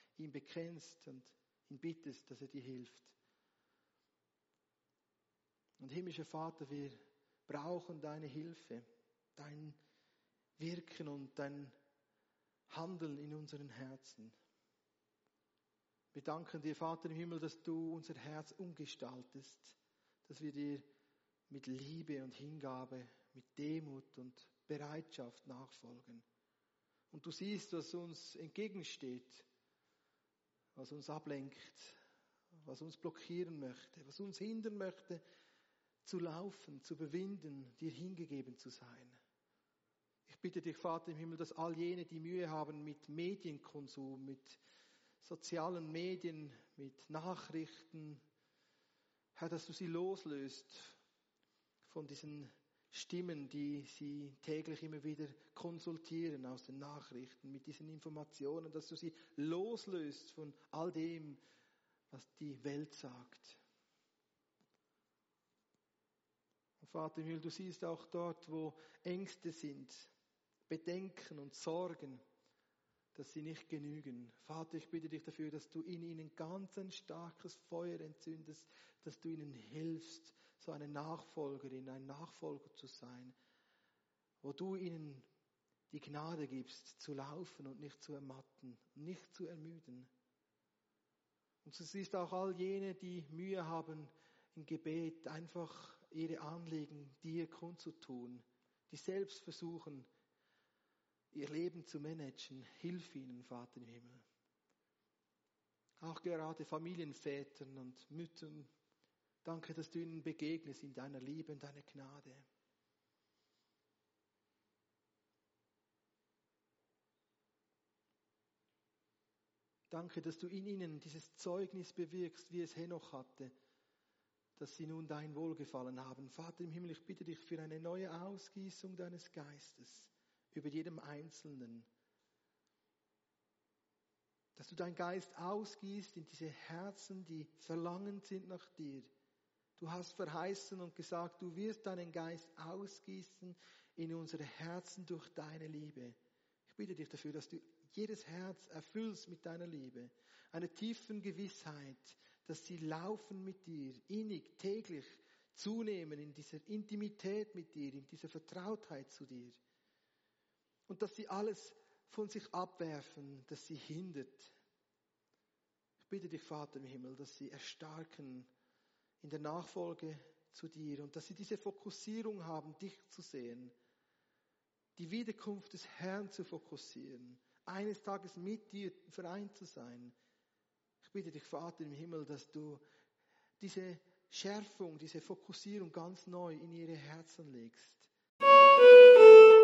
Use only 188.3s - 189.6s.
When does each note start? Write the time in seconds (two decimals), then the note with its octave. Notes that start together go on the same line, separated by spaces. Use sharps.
188.43 C#5
188.80 B4
189.18 A4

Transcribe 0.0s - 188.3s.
ihm bekennst und ihn bittest, dass er dir hilft. Und himmlischer Vater, wir brauchen deine Hilfe, dein Wirken und dein Handeln in unseren Herzen. Wir danken dir, Vater im Himmel, dass du unser Herz umgestaltest, dass wir dir mit Liebe und Hingabe, mit Demut und Bereitschaft nachfolgen. Und du siehst, was uns entgegensteht, was uns ablenkt, was uns blockieren möchte, was uns hindern möchte, zu laufen, zu bewinden, dir hingegeben zu sein. Ich bitte dich, Vater im Himmel, dass all jene, die Mühe haben mit Medienkonsum, mit sozialen Medien, mit Nachrichten, Herr, dass du sie loslöst von diesen Stimmen, die sie täglich immer wieder konsultieren aus den Nachrichten, mit diesen Informationen, dass du sie loslöst von all dem, was die Welt sagt. Und Vater im Himmel, du siehst auch dort, wo Ängste sind, Bedenken und Sorgen, dass sie nicht genügen. Vater, ich bitte dich dafür, dass du in ihnen ganz ein starkes Feuer entzündest, dass du ihnen hilfst, so eine Nachfolgerin, ein Nachfolger zu sein, wo du ihnen die Gnade gibst, zu laufen und nicht zu ermatten, nicht zu ermüden. Und du siehst auch all jene, die Mühe haben, im Gebet einfach ihre Anliegen dir kundzutun, die selbst versuchen, ihr Leben zu managen. Hilf ihnen, Vater im Himmel. Auch gerade Familienvätern und Müttern, danke, dass du ihnen begegnest in deiner Liebe und deiner Gnade. Danke, dass du in ihnen dieses Zeugnis bewirkst, wie es Henoch hatte, dass sie nun dein Wohlgefallen haben. Vater im Himmel, ich bitte dich für eine neue Ausgießung deines Geistes über jedem Einzelnen. Dass du dein Geist ausgießt in diese Herzen, die verlangend sind nach dir. Du hast verheißen und gesagt, du wirst deinen Geist ausgießen in unsere Herzen durch deine Liebe. Ich bitte dich dafür, dass du jedes Herz erfüllst mit deiner Liebe, einer tiefen Gewissheit, dass sie laufen mit dir, innig, täglich zunehmen in dieser Intimität mit dir, in dieser Vertrautheit zu dir. Und dass sie alles von sich abwerfen, das sie hindert. Ich bitte dich, Vater im Himmel, dass sie erstarken in der Nachfolge zu dir und dass sie diese Fokussierung haben, dich zu sehen, die Wiederkunft des Herrn zu fokussieren, eines Tages mit dir vereint zu sein. Ich bitte dich, Vater im Himmel, dass du diese Schärfung, diese Fokussierung ganz neu in ihre Herzen legst,